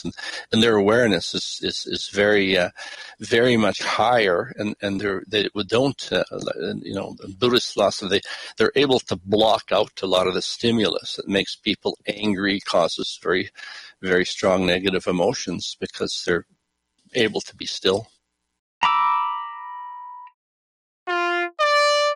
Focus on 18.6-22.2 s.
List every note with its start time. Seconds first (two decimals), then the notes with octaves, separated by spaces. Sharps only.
18.83 A#5 B5 D6 E6
21.08 F4
21.59 D5